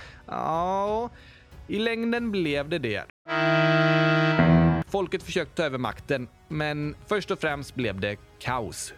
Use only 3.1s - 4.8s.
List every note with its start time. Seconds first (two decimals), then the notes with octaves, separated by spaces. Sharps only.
3.28 D#3 E4
4.39 E2